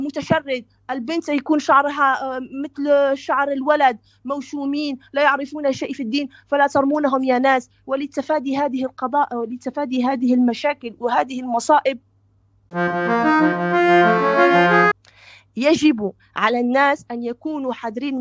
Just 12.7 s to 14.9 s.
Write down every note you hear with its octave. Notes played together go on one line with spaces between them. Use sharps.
F3
F3
A#3
D#4
F3
F3
F4
F3
A3
C#4
F4
F3
G#4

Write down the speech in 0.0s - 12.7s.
متشرد. البنت سيكون شعرها آه، مثل شعر الولد موشومين لا يعرفون شيء في الدين فلا ترمونهم يا ناس. ولتفادي هذه القضاء ولتفادي هذه المشاكل وهذه المصائب